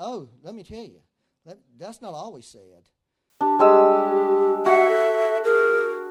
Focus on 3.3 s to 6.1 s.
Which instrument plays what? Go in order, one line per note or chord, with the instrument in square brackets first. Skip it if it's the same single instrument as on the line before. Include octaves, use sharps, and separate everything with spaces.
[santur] D4 [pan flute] G4
[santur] G3 G#3 E6 [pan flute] G4
[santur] F#4 [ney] E5 [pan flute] F#5
[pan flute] A4
[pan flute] G#4 [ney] A#4